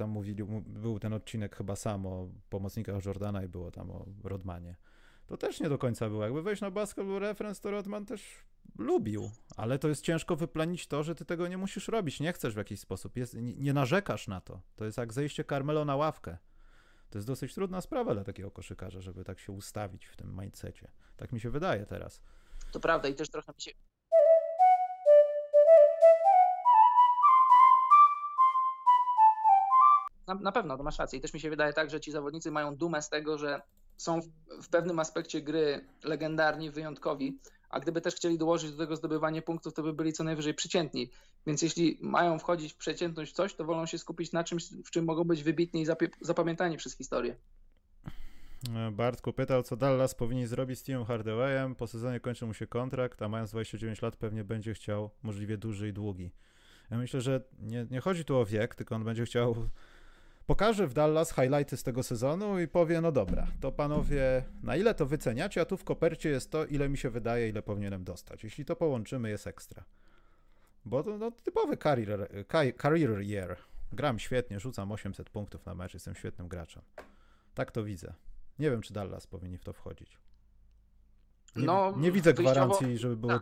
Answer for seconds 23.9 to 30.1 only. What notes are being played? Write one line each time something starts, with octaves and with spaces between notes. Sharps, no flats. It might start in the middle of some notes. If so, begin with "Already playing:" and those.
E5
D5
E5
F#5
D5
D5
E5
D5
E5
G5
F#5
B5
A5
B5
B5
D6
C6
B5
C6
D6
C6
B5
A5
A5
G5
C6
D6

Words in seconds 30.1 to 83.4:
na, na pewno, to masz rację i też mi się wydaje tak, że ci zawodnicy mają dumę z tego, że są w, w pewnym aspekcie gry legendarni, wyjątkowi, a gdyby też chcieli dołożyć do tego zdobywanie punktów, to by byli co najwyżej przeciętni. Więc jeśli mają wchodzić w przeciętność coś, to wolą się skupić na czymś, w czym mogą być wybitni i zapamiętani przez historię. E, Bartku pytał, co Dallas powinien zrobić z Timem Hardawayem. Po sezonie kończy mu się kontrakt, a mając 29 lat pewnie będzie chciał możliwie duży i długi. Ja myślę, że nie, nie chodzi tu o wiek, tylko on będzie chciał pokaże w Dallas highlighty z tego sezonu i powie, no dobra, to panowie, na ile to wyceniacie, a tu w kopercie jest to, ile mi się wydaje, ile powinienem dostać. Jeśli to połączymy, jest ekstra. Bo to no, typowy career, career year. Gram świetnie, rzucam 800 punktów na mecz, jestem świetnym graczem. Tak to widzę. Nie wiem, czy Dallas powinni w to wchodzić. Nie, no, nie widzę gwarancji, żeby były tak.